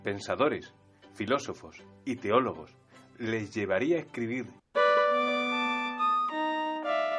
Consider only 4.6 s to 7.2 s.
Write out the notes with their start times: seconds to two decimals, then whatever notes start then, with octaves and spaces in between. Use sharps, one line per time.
4.76 B4 D5
5.11 B3 D6
5.50 A5
5.99 D#6
6.31 D#4 A#5
6.84 D5 E5 F5